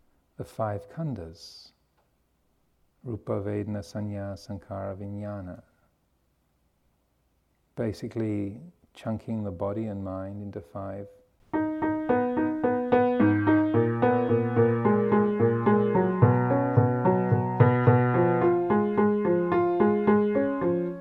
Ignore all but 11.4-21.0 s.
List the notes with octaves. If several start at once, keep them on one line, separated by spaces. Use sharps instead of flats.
D#4
D#4
B3
D#4
B3
B3
G#2
D#4
A#2
B3
A#2
A#2
G#3
G#3
A#2
G#3
F#3
B2
C#4
B2
F#3
B2
B2
B2
F3
F4
G#3
G#3
F3
F4
G#3
G#3
C#4
F3